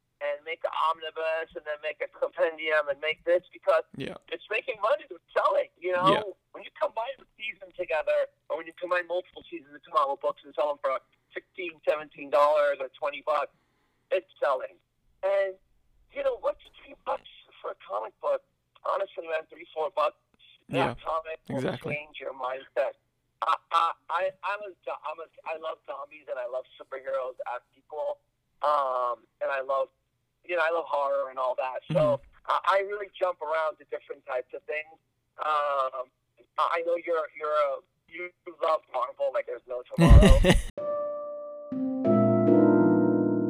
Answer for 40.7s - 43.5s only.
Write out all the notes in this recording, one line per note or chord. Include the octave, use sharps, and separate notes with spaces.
D5
C4
A#2 G#3 D4 F4 A#4 E5
B3 D4 D#4 F4 A#4 B4
F3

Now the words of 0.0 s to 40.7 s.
and make an omnibus and then make a compendium and make this because Yeah. it's making money. It's selling. You know, Yeah. when you combine the season together, or when you combine multiple seasons and come out with books and sell them for sixteen, seventeen dollars or twenty bucks, it's selling. And you know, what's three bucks for a comic book? Honestly, man, three, four bucks. Yeah, comic exactly. change your mindset. I, I, I'm a, I'm a, I love zombies and I love superheroes as equal. Um, and I love, you know, I love horror and all that. So I, I really jump around to different types of things. Um, I know you're, you're a, you love Marvel like there's no tomorrow.